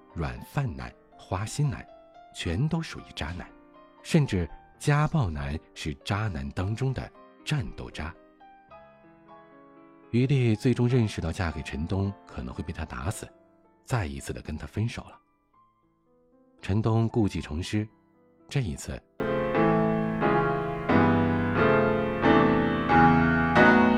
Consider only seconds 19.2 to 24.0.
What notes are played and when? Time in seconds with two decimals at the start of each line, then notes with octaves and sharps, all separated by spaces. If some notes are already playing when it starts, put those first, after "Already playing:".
Already playing: C#3 F3 A3 C4
19.55 A2 E3 A3
20.21 C#3 E3 G#3 C#4 F4
20.89 G2 E3 G#3 B3
21.55 C#3 F3 A3
22.22 E2 C3 E3 A3 D4
22.89 E2 C#3 E3
23.56 A2 F#3 B3 D#4 F#4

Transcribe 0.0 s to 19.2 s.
软饭男、花心男，全都属于渣男，甚至家暴男是渣男当中的战斗渣。于丽最终认识到嫁给陈东可能会被他打死，再一次的跟他分手了。陈东故技重施，这一次